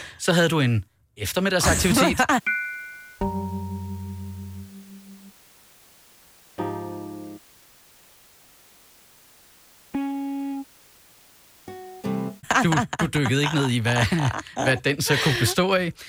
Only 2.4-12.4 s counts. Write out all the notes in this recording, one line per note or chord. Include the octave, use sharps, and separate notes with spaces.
F#6 C7 D7
F#2 G3 A#5
G#2 F3 D#4 G4
C#4
F#4
C3 E3 G3 A3 C4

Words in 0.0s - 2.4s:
så havde du en eftermiddagsaktivitet.